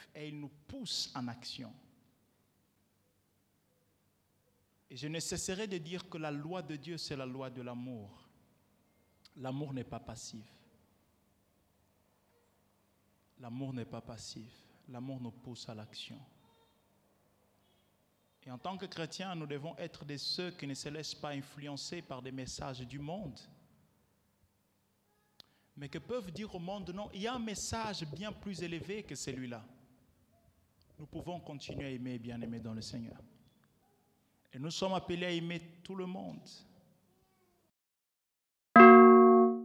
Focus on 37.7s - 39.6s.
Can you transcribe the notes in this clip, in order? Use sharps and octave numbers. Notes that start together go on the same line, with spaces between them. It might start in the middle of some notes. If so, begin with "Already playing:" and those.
A#3 F#4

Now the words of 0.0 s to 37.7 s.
et elle nous pousse en action. Et je ne cesserai de dire que la loi de Dieu, c'est la loi de l'amour. L'amour n'est pas passif. L'amour n'est pas passif. L'amour nous pousse à l'action. Et en tant que chrétiens, nous devons être de ceux qui ne se laissent pas influencer par des messages du monde, mais que peuvent dire au monde, non, il y a un message bien plus élevé que celui-là. Nous pouvons continuer à aimer et bien aimer dans le Seigneur. Et nous sommes appelés à aimer tout le monde